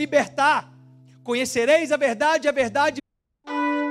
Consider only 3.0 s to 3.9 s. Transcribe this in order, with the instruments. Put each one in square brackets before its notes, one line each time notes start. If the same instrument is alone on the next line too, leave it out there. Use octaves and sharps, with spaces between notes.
[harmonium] D4 [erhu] B4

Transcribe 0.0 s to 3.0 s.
libertar. Conhecereis a verdade a verdade